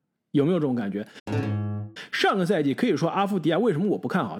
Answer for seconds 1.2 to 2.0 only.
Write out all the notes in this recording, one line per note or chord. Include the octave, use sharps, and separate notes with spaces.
G#2
D3
C#3
G#2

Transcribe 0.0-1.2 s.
有没有这种感觉？